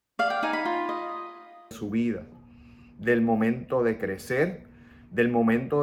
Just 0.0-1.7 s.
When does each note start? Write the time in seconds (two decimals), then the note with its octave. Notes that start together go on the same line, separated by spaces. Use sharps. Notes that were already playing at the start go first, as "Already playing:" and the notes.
0.19 D5 F5
0.30 G5
0.43 D#4 G#5
0.53 B5
0.65 F4
0.89 D#5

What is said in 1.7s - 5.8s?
su vida, del momento de crecer, del momento